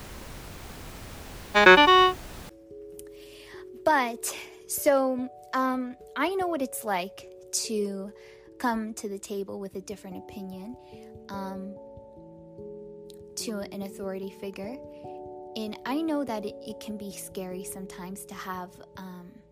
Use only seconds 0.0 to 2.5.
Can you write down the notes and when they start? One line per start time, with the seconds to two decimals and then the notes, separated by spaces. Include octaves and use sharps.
1.55 G#3
1.66 F#3
1.77 D4
1.87 F#4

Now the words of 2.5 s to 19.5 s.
but so um I know what it's like to come to the table with a different opinion. Um to an authority figure and I know that it, it can be scary sometimes to have um,